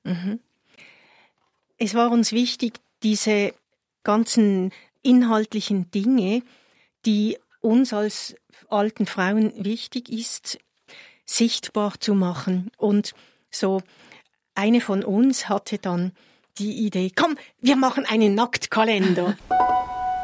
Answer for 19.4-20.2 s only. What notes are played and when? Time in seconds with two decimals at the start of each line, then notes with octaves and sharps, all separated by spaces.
19.51 F#5
19.60 B5
19.69 F#5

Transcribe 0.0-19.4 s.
Mhm. Es war uns wichtig, diese ganzen inhaltlichen Dinge, die uns als alten Frauen wichtig ist, sichtbar zu machen und so eine von uns hatte dann die Idee, komm, wir machen einen Nacktkalender.